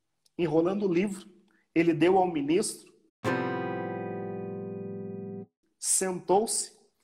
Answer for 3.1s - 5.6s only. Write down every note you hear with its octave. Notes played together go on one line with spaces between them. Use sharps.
A2 C3 F3 G3 B3